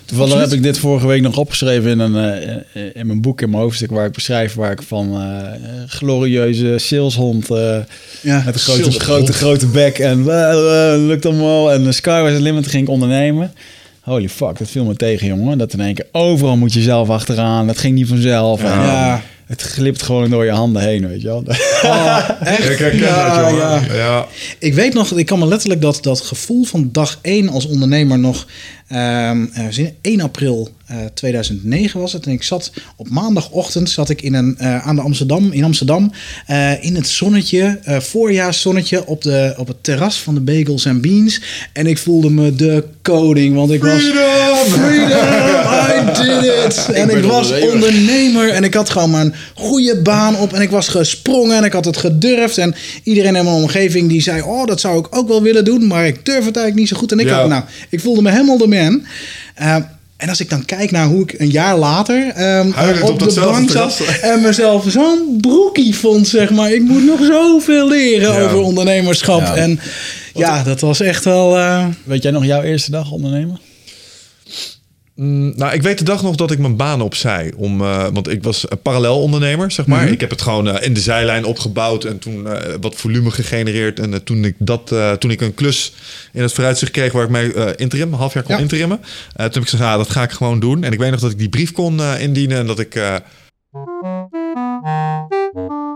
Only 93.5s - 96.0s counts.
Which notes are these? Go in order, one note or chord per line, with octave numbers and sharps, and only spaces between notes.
C#3
F4
F#3
E4
B3
D#3
G4
F#2
D4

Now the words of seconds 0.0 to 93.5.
Toevallig Absoluut. heb ik dit vorige week nog opgeschreven in, een, eh, in mijn boek, in mijn hoofdstuk, waar ik beschrijf waar ik van eh, glorieuze saleshond eh, Ja. met een grote, grote, grote bek en lukt allemaal en de sky was limit ging ik ondernemen. Holy fuck, dat viel me tegen, jongen. Dat in één keer overal moet je zelf achteraan. Dat ging niet vanzelf. Ja. Het glipt gewoon door je handen heen, weet je wel. Oh, echt? Ik herken Ja, dat, jongen. ja. ja. Ik weet nog, ik kan me letterlijk dat, dat gevoel van dag 1 als ondernemer nog. Ehm, eh, 1 april eh, 2009 was het. En ik zat op maandagochtend zat ik in een, eh, aan de Amsterdam, in Amsterdam. in het zonnetje, voorjaarszonnetje. Op, de, op het terras van de Bagels and Beans. En ik voelde me de koning. Want ik was. Freedom! I did it! En ik, was ondernemer. En ik had gewoon mijn goede baan op. En ik was gesprongen en ik had het gedurfd. En iedereen in mijn omgeving die zei... Oh, dat zou ik ook wel willen doen. Maar ik durf het eigenlijk niet zo goed. En ik, Ja. had, nou, ik voelde me helemaal de Eh, En als ik dan kijk naar hoe ik een jaar later ehm, op, op de bank zat en mezelf zo'n broekie vond, zeg maar. Ik moet nog zoveel leren Ja. over ondernemerschap. Ja. En ja, dat was echt wel... eh, Weet jij nog jouw eerste dag ondernemen? Mm, nou, ik weet de dag nog dat ik mijn baan opzij. Om, eh, want ik was een parallel ondernemer, zeg maar. Ik heb het gewoon eh, in de zijlijn opgebouwd en toen eh, wat volume gegenereerd. En toen, ik dat, toen ik een klus in het vooruitzicht kreeg waar ik mee interim, een half jaar kon Ja. interimmen. toen heb ik gezegd, ja, dat ga ik gewoon doen. En ik weet nog dat ik die brief kon indienen en dat ik...